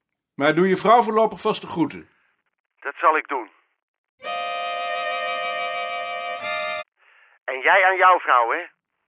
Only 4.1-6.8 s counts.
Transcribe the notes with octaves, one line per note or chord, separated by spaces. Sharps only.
C5 D5 D#5 F5
D#5 F5 A5 D6 D#6